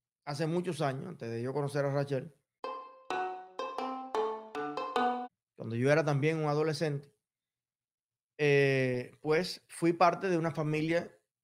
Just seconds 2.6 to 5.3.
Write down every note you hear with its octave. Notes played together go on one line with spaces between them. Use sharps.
C5
F#3
C5
C4
A3
D3
C5
B3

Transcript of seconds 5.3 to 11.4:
cuando yo era también un adolescente, eh, pues fui parte de una familia